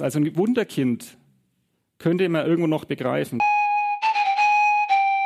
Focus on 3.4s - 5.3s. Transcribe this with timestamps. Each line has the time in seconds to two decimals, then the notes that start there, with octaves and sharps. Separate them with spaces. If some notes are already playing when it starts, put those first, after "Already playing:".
Already playing: G#5
4.02 A5
4.14 G#5
4.25 G5
4.36 G#5
4.89 G5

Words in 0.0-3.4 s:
Also ein Wunderkind könnte man irgendwo noch begreifen.